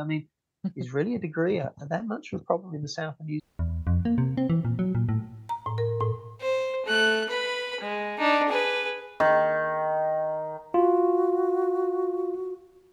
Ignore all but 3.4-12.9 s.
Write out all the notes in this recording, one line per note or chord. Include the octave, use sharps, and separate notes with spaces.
E2
F2
A#3
C3
C4
E3
A#2
F#3
A#2
A2
A#5
A2
A#4
A2
C5
A3 F#6
B4 B5
G#3
D4 D#4
G#4 B4
D#3
F4 F#4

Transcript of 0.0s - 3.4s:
I mean, is really a degree a, that much of a problem in the south of New